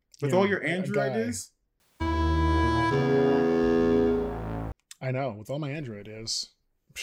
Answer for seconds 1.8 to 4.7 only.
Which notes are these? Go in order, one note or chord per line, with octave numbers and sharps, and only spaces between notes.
D#2 E4
A#2
E2 C#3
A1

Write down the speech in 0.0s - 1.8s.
With you all know, your a Andrew guy- ideas?